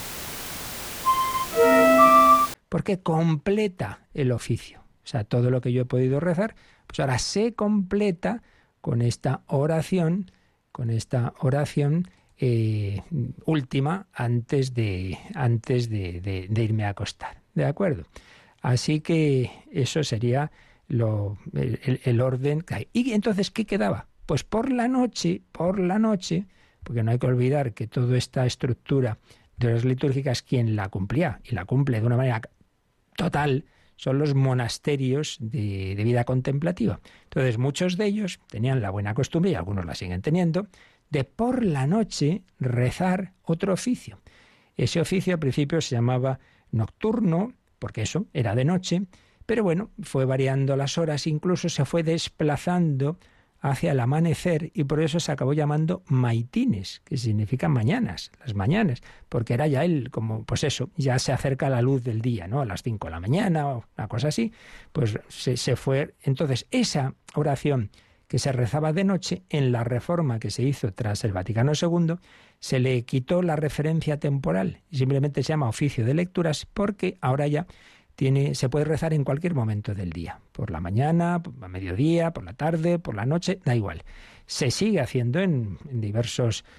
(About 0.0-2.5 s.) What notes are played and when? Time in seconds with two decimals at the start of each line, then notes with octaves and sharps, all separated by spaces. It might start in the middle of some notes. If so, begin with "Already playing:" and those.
1.05 C6
1.56 C4 A#4 E5
1.98 D6